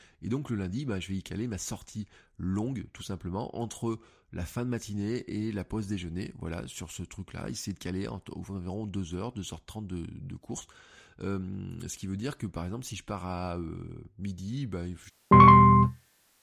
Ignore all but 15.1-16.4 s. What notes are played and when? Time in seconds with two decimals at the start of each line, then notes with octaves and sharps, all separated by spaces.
15.31 E2 B2 G3 C6
15.40 C#6
15.48 C6